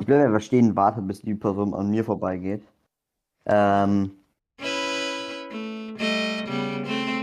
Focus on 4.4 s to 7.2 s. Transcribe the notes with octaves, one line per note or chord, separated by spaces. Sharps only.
C#4 E4 B4
A3
G3 A3 D#5
C#3 G3 B3
A3 C4 C5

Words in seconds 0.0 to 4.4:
ich bleibe einfach stehen und warte, bis die Person an mir vorbeigeht. Ähm,